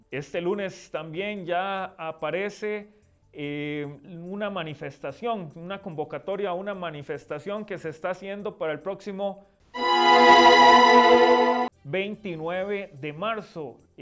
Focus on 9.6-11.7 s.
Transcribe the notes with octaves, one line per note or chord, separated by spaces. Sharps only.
B3 F4 G#4 B5
B3 F4 A4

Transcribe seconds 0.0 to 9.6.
Este lunes también ya aparece eh, una manifestación, una convocatoria a una manifestación que se está haciendo para el próximo